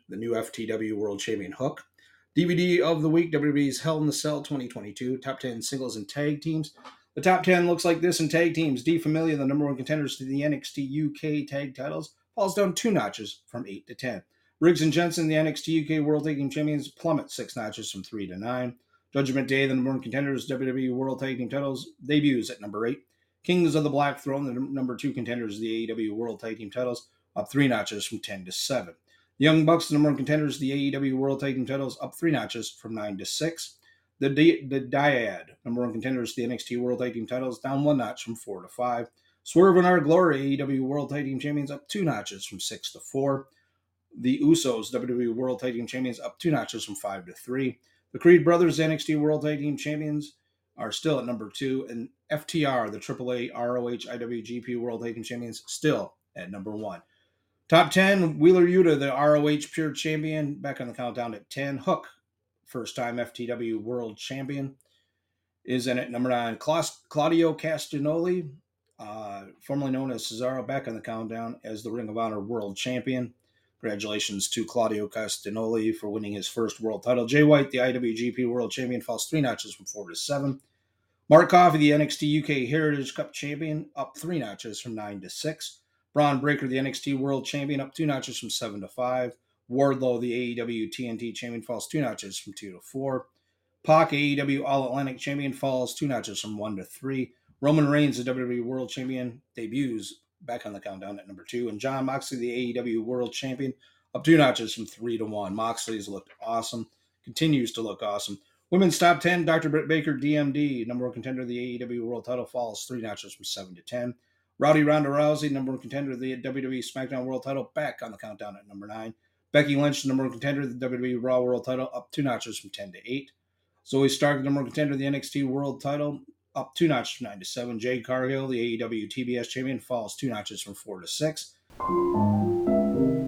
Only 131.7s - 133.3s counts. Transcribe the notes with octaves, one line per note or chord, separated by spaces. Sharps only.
C6
C#3 F3
B5
G#2 A5
G5
F3
C#2 E5
C3 D#3